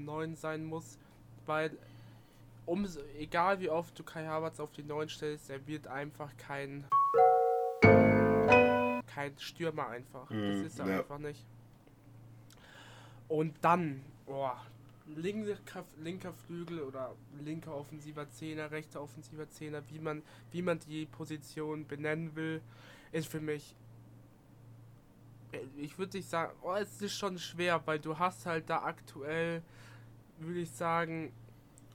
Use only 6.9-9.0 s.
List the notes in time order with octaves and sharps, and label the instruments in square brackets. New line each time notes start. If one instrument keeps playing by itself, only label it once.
[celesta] C#6
A#4 C5 F#5
[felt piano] G#1 A3 C#7 [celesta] A4 C5
[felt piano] B3 B4 D#7 [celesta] D5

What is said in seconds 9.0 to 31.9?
kein Stürmer einfach. Mhm, das ist er ja. einfach nicht. Und dann, boah, linker, linker Flügel oder linker offensiver Zehner, rechter offensiver Zehner, wie man, wie man die Position benennen will, ist für mich ich würde nicht sagen, oh, es ist schon schwer, weil du hast halt da aktuell, würde ich sagen,